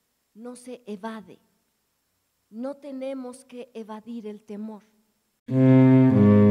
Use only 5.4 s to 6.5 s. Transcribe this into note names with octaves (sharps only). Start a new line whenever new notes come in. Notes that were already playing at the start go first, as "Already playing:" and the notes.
C3
G#2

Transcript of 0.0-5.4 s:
no se evade. No tenemos que evadir el temor.